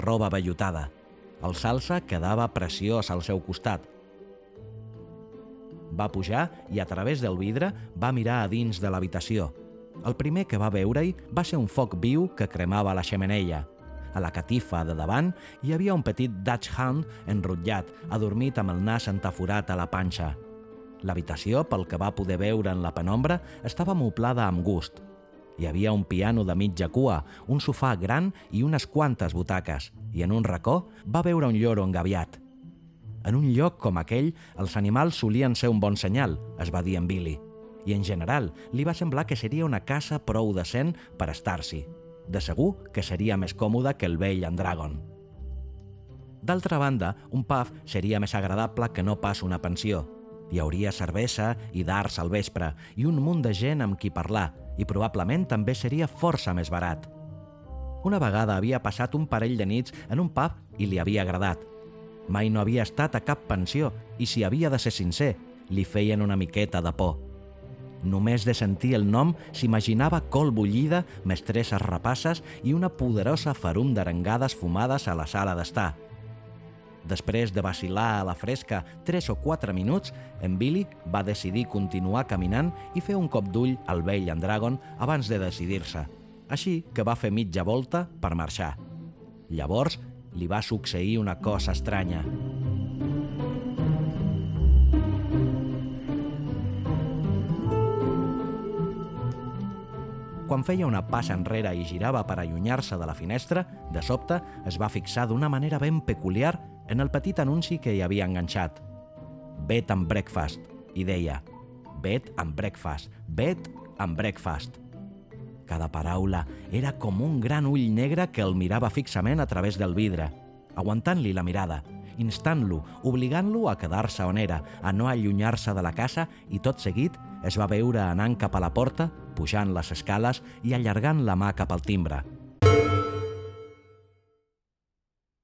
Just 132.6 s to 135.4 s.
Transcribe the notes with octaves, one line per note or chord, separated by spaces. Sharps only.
G2 A4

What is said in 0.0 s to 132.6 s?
roba vellutada. El salsa quedava preciós al seu costat, va pujar i a través del vidre va mirar a dins de l'habitació. El primer que va veure-hi va ser un foc viu que cremava la xemeneia. A la catifa de davant hi havia un petit Dutch Hound enrotllat, adormit amb el nas entaforat a la panxa. L'habitació, pel que va poder veure en la penombra, estava moblada amb gust. Hi havia un piano de mitja cua, un sofà gran i unes quantes butaques, i en un racó va veure un lloro engaviat. En un lloc com aquell, els animals solien ser un bon senyal, es va dir en Billy. I en general, li va semblar que seria una casa prou decent per estar-s'hi. De segur que seria més còmode que el vell Andragon. D'altra banda, un pub seria més agradable que no pas una pensió. Hi hauria cervesa i darts al vespre i un munt de gent amb qui parlar i probablement també seria força més barat. Una vegada havia passat un parell de nits en un pub i li havia agradat, Mai no havia estat a cap pensió i si havia de ser sincer, li feien una miqueta de por. Només de sentir el nom s'imaginava col bullida, mestresses rapasses i una poderosa ferum d'arengades fumades a la sala d'estar. Després de vacilar a la fresca 3 o 4 minuts, en Billy va decidir continuar caminant i fer un cop d'ull al vell Andragon abans de decidir-se. Així que va fer mitja volta per marxar. Llavors li va succeir una cosa estranya. Quan feia una passa enrere i girava per allunyar-se de la finestra, de sobte es va fixar d'una manera ben peculiar en el petit anunci que hi havia enganxat. Bed and breakfast, i deia Bed and breakfast, bed and breakfast. Cada paraula era com un gran ull negre que el mirava fixament a través del vidre, aguantant-li la mirada, instant-lo, obligant-lo a quedar-se on era, a no allunyar-se de la casa i tot seguit es va veure anant cap a la porta, pujant les escales i allargant la mà cap al timbre.